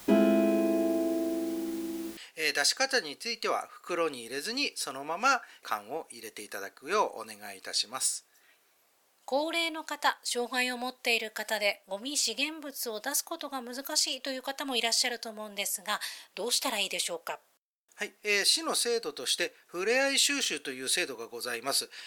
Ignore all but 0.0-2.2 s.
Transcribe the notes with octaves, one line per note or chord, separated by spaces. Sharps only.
G#3 A3 C4 E4 F4 G#4